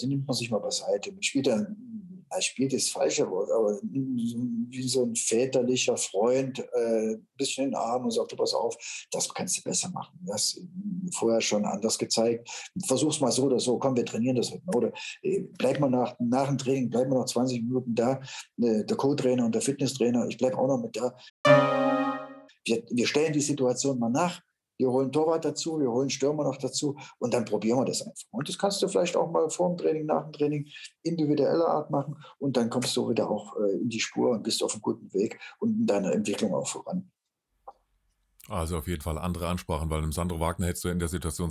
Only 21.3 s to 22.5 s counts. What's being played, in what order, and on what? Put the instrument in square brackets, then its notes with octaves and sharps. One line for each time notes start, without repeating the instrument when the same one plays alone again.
[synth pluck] C#3 D5 [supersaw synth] C4 C#4 D#5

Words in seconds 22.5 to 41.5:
Wir, wir stellen die Situation mal nach wir holen Torwart dazu, wir holen Stürmer noch dazu und dann probieren wir das einfach. Und das kannst du vielleicht auch mal vor dem Training, nach dem Training individueller Art machen und dann kommst du wieder auch äh, in die Spur und bist auf einem guten Weg und in deiner Entwicklung auch voran. Also auf jeden Fall andere Ansprachen, weil dem Sandro Wagner hättest du in der Situation